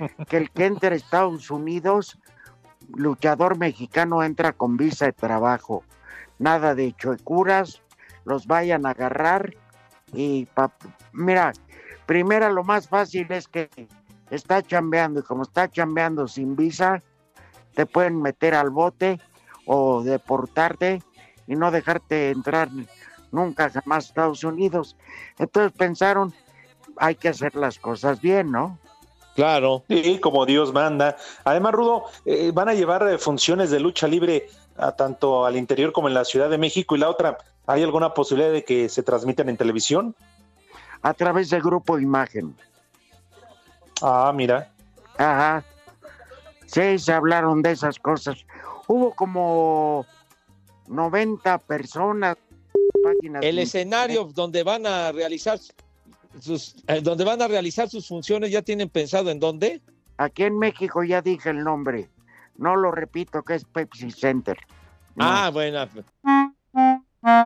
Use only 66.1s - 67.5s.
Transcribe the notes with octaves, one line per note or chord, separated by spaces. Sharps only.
C#4
C4
A#3